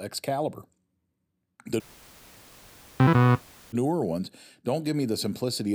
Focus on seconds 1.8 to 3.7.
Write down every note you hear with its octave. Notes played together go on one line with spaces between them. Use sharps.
C3
E3
B2